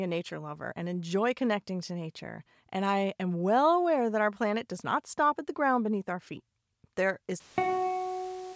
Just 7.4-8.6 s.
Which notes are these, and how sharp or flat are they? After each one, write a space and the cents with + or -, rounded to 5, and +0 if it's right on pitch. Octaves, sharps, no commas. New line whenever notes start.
F#4 +0